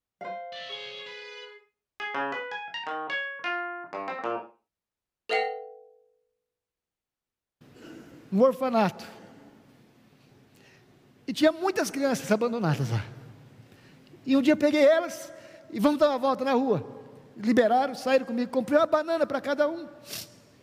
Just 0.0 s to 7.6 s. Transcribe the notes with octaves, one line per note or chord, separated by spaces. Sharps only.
C5 F5
D5 E5
G#4 C#5 C6
B4
G#4
C#3
B4
G#5
A#5
D#3
C#5
F4
G2
C4
A#2
A4 B4 E5 F#5 G5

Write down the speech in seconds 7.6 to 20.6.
um orfanato. E tinha muitas crianças abandonadas lá. E um dia peguei elas e vamos dar uma volta na rua. Liberaram, saíram comigo, comprei uma banana para cada um.